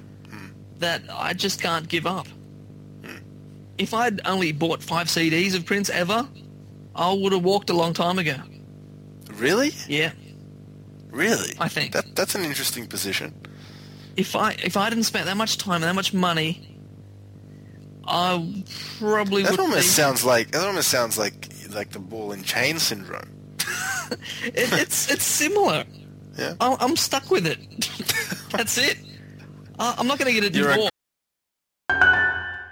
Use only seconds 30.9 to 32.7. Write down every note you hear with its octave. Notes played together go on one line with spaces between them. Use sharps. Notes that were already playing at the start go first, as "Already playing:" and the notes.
G6
F#6
A6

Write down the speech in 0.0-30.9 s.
hmm. that I just can't give up. Hmm. If I'd only bought five CDs of Prince ever, I would have walked a long time ago. really? Yeah. Really? I think. that that's an interesting position. If I if I didn't spend that much time and that much money, I probably That almost be, sounds like that almost sounds like like the ball and chain syndrome. It, it's it's similar. Yeah. I, I'm stuck with it. That's it. I, I'm not going to get a You're divorce.